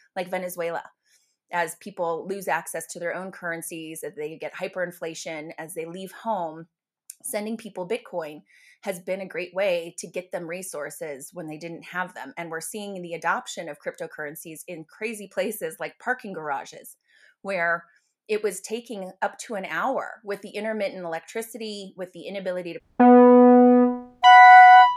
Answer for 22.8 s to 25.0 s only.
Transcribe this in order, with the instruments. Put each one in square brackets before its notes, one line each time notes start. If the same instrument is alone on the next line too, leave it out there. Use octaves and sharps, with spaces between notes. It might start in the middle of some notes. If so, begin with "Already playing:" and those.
[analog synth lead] B3
[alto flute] F#5 [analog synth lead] B5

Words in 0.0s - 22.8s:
like venezuela as people lose access to their own currencies, as they get hyperinflation, as they leave home, sending people Bitcoin has been a great way to get them resources when they didn't have them. And we're seeing the adoption of cryptocurrencies in crazy places like parking garages, where it was taking up to an hour with the intermittent electricity, with the inability to